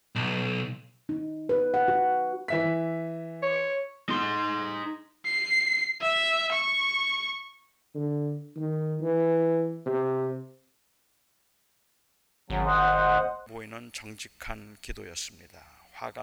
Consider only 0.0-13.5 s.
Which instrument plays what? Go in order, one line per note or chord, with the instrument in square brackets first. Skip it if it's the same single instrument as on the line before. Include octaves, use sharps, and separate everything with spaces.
[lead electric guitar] B1
[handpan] D#4
B4
F#5
F#4
[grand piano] E3 E5 B6
[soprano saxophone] C#5
[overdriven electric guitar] D#4 C6
[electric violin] C7
E5
C#6
[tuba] D3
D#3
E3
C3
[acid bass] G#1 [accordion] C#3 F#3
[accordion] C5 D#5 F#5